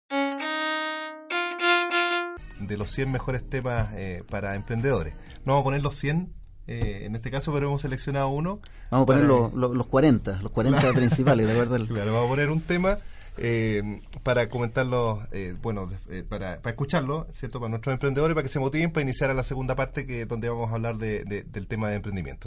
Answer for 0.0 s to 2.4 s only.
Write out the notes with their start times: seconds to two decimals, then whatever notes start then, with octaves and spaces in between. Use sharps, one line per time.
0.11 C#4
0.40 D#4
1.30 F4
1.60 F4
1.92 F4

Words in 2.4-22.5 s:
de, los 100 mejores temas eh, para emprendedores. No vamos a poner los 100 eh, en este caso, pero hemos seleccionado uno. Vamos a poner los 40, los 40 principales, de verdad. Claro, vamos a poner un tema para comentarlo, bueno, para, para escucharlo, ¿cierto? Para nuestros emprendedores, para que se motiven para iniciar a la segunda parte que donde vamos a hablar de, del tema de emprendimiento.